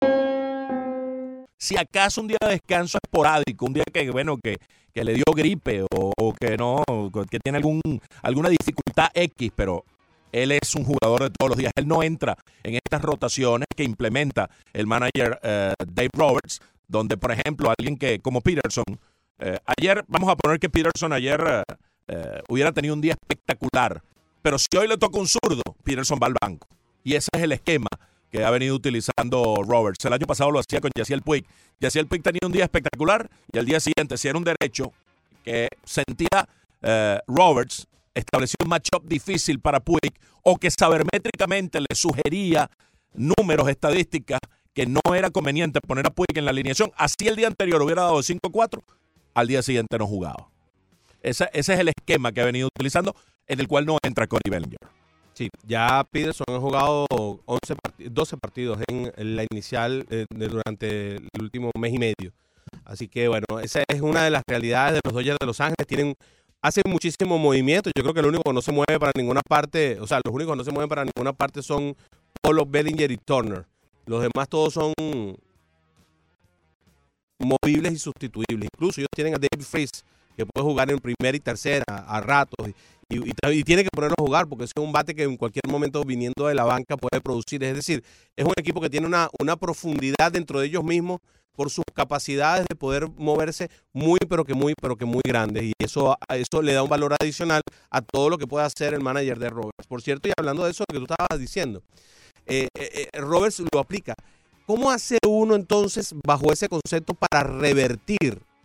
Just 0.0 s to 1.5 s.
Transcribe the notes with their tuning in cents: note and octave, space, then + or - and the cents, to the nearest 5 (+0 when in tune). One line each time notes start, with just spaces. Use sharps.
C4 +45
C4 -20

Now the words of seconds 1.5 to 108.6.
Si acaso un día de descanso esporádico, un día que, bueno, que, que le dio gripe o, que no, que tiene algún, alguna dificultad X, pero Él es un jugador de todos los días. Él no entra en estas rotaciones que implementa el manager eh, Dave Roberts, donde, por ejemplo, alguien que como Peterson, eh, ayer, vamos a poner que Peterson ayer eh, eh, hubiera tenido un día espectacular, pero si hoy le toca un zurdo, Peterson va al banco. Y ese es el esquema que ha venido utilizando Roberts. El año pasado lo hacía con Yaciel Puig. Yaciel Puig tenía un día espectacular y al día siguiente, si era un derecho que sentía Roberts, estableció un matchup difícil para Puig o que sabermétricamente le sugería números, estadísticas que no era conveniente poner a Puig en la alineación. Así el día anterior hubiera dado 5-4, al día siguiente no jugaba. Ese, ese es el esquema que ha venido utilizando, en el cual no entra Cody Bellinger. Sí, ya Peterson ha jugado 11 parti- 12 partidos en la inicial eh, durante el último mes y medio. Así que bueno, esa es una de las realidades de los Dodgers de Los Ángeles. Tienen, hacen muchísimo movimiento. Yo creo que lo único que no se mueve para ninguna parte, o sea, los únicos que no se mueven para ninguna parte son Polo, Bellinger y Turner. Los demás todos son movibles y sustituibles. Incluso ellos tienen a David Freeze, que puede jugar en primera y tercera a ratos. Y, tiene que ponerlo a jugar porque es un bate que en cualquier momento viniendo de la banca puede producir. Es decir, es un equipo que tiene una, una profundidad dentro de ellos mismos por sus capacidades de poder moverse muy, pero que muy, pero que muy grandes. Y eso, eso le da un valor adicional a todo lo que puede hacer el manager de Roberts. Por cierto, y hablando de eso que tú estabas diciendo, eh, eh, eh, Roberts lo aplica. ¿Cómo hace uno entonces bajo ese concepto para revertir